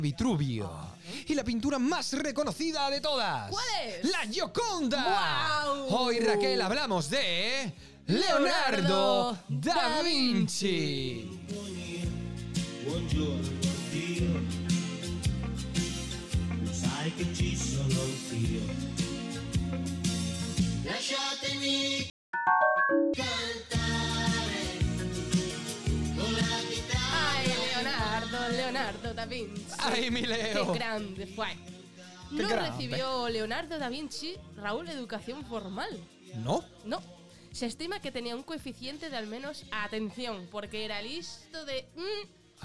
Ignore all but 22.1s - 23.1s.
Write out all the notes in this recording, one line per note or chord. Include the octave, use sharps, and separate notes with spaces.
A#5 F#6 A6
F#5 A5 A#5 C#6 F#6 G6
D5 D#5 F#5 C#6 G6
C#6 G6 G#6
D4 E4 C#5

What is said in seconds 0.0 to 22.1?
Vitruvio y la pintura más reconocida de todas. ¿Cuál es? La Gioconda. ¡Guau! Hoy Raquel hablamos de Leonardo da Vinci. Buongiorno Dio, lo sai che ci sono anch'io. Lasciatemi